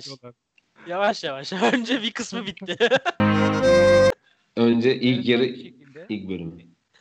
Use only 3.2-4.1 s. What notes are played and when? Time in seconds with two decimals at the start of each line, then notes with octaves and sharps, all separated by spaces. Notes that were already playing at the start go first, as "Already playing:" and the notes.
Already playing: G#2 D#3 G#3 C4
3.31 A#4
3.51 A#4
3.61 G1 G2 F3 C5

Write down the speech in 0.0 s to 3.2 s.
dönüyorlar. Yavaş yavaş. Önce bir kısmı bitti.